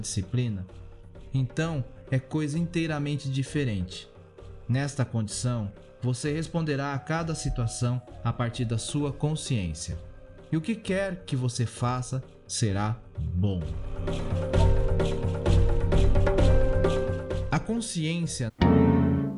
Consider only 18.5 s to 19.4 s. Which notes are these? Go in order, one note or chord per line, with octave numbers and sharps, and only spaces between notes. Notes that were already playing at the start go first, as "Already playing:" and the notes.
C2 F2 C#3 A3 A#3 A#5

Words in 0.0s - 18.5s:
disciplina, então é coisa inteiramente diferente. Nesta condição, você responderá a cada situação a partir da sua consciência. E o que quer que você faça será bom. Consciência